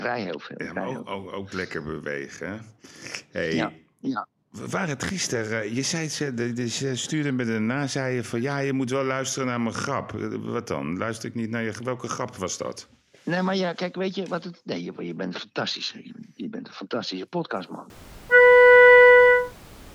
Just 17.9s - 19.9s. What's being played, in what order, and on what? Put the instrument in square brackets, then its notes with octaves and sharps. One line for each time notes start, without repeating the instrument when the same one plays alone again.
[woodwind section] B4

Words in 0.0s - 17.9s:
rij heel veel. ja maar ook, ook, ook lekker bewegen. hè? Hey, ja, ja. Waren het gisteren. eh, Je zei, ze, de- de- ze stuurde me daarna, zei je van ja, je moet wel luisteren naar mijn grap. Wat dan? Luister ik niet naar je. Welke grap was dat? Nee, maar ja, kijk, weet je wat het. Nee, je, bent fantastisch. Je, je bent een fantastische podcastman.